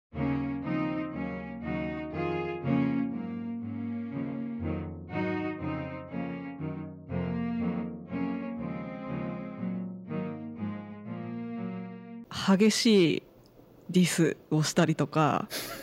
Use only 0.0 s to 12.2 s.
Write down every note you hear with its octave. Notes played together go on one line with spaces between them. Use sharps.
D#2 C#3 F#3 A#3 C#4
D#2 C#3 F3 C4 D#4
D#2 C#3 F#3 A#3 C#4
D#2 C#3 F#3 D#4 F#4
F2 D#3 F#3 F4 G#4
F2 C#3 F3 A#3 C#4
G#2 F#3 A#3
G#2 F#3 A#3 C#4
D#2 C#3 F3
F2 D#3 F#3
G#2 D#3 F#3 D#4 F#4
F2 C#3 F#3 C4 D#4
F2 C#3 F3 A#3 C#4
F#2 D#3 F#3
F2 C3 F3 A#3
F2 D#3 F#3
F2 C3 F#3 A#3 C#4
D#2 C#3 F3 G#3 C4
D#2 C#3 F3
A#2 F#3
G#2 D#3 F#3 A#3
G#2 F3 G#3
A#2 F3 A#3
A#2 F#3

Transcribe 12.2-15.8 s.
激しいディスをしたりとか、